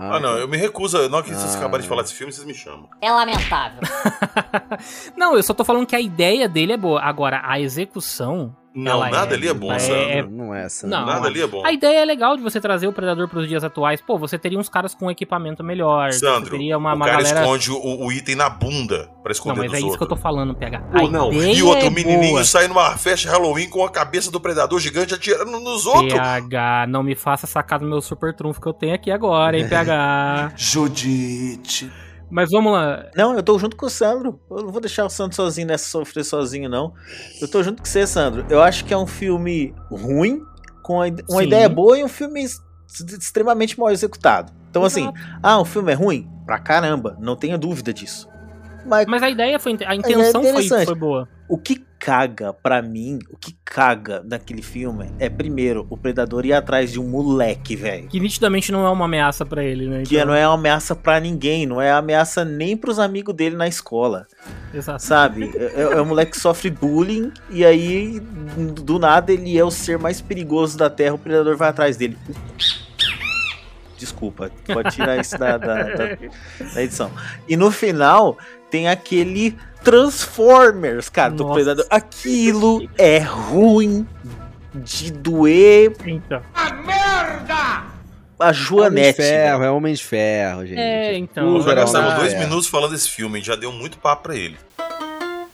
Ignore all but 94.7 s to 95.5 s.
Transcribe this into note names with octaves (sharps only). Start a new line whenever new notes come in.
E4 E5
E5
D#4 D#5
F4 F5